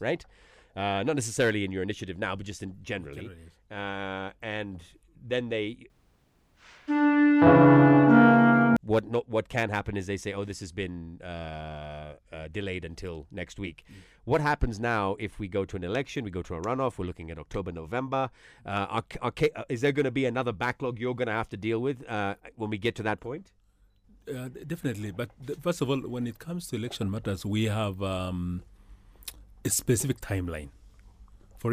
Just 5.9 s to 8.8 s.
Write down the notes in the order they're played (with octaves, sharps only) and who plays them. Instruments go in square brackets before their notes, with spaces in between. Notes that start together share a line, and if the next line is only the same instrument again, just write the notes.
[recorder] D4
[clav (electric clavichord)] C#3 E3
[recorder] A#3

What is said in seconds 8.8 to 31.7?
what not, what can happen is they say, oh, this has been uh, uh, delayed until next week. Mm. What happens now if we go to an election? We go to a runoff. We're looking at October, November. Uh, are, are, uh, is there going to be another backlog you're going to have to deal with uh, when we get to that point? Uh, definitely, but th- first of all, when it comes to election matters, we have um, a specific timeline. For